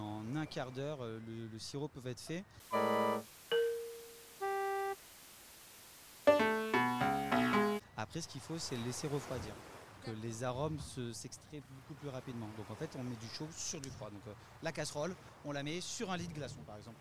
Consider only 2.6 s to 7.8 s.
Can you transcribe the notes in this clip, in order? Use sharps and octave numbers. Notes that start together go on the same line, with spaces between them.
A2 G#3 A#4 D5 D#5 B5
A#4
G4
D4
A3
B2
C#2
B1
G#3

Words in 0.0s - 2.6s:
En un quart d'heure, euh, le, le sirop peut être fait.